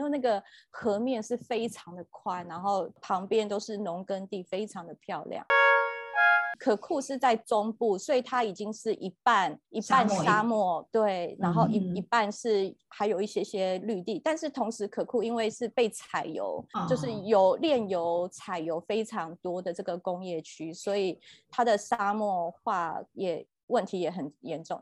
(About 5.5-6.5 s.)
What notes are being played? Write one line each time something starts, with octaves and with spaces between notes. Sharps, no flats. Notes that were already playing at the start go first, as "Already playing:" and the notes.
Already playing: A#4 C#5
F5 G#5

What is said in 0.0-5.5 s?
因为那个河面是非常的宽，然后旁边都是农耕地，非常的漂亮。